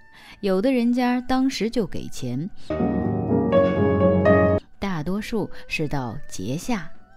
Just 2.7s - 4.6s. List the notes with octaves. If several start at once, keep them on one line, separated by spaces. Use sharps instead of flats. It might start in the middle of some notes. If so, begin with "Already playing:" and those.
Already playing: D#2 D#5
C#3 F#3 A#3
D#2
C#3 F#3 A#3
F#1 C#5
F#2 C#3 G#3
F#1 C#5
F#2 C#3 G#3 D#5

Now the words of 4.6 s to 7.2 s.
大多数是到节下、